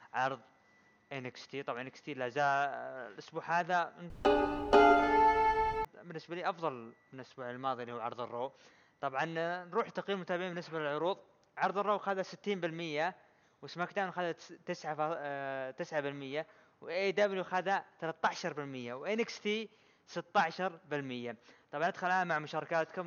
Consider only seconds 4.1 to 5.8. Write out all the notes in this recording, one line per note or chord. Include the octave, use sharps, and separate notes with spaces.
D4 G#4
D4 G#4 F5
A4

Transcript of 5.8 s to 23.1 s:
بالنسبة لي أفضل من الأسبوع الماضي اللي هو عرض الرو. طبعا آه، نروح تقييم المتابعين بالنسبة للعروض. عرض الرو خذ 60% وسماك داون خذ 9 9% واي إي دبليو خذ 13% وان اكس تي 16% طبعا ندخل الان مع مشاركاتكم.